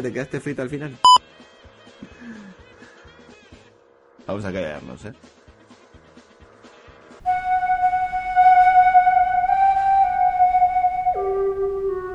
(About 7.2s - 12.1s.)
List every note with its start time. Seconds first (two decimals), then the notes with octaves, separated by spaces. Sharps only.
7.26 F#5
7.81 F#5
9.48 G5
9.76 G5
10.03 F#5
11.15 G4
11.70 G4
11.89 F#4